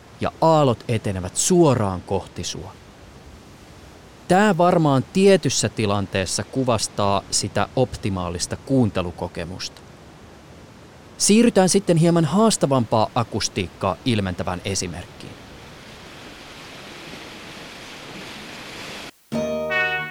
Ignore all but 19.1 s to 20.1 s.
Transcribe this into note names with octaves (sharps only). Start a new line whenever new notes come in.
D#2 A#4 D#5
F#4